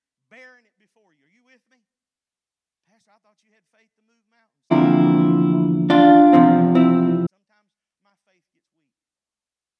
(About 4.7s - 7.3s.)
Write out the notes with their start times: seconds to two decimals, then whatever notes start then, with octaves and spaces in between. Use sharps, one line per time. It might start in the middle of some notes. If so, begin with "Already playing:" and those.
Already playing: E2 D3 F3 A#3 C4 E4
5.90 D4 F4
6.33 E2 C3 F3 C4
6.75 C4 E4